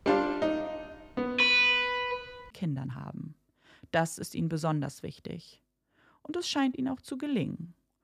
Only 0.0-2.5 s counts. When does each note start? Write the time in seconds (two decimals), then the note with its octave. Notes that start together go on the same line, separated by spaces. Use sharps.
0.06 G3 D4 F4
0.42 D#4
1.17 B3
1.40 B4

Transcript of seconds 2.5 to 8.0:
Kindern haben. Das ist ihnen besonders wichtig. Und es scheint ihnen auch zu gelingen.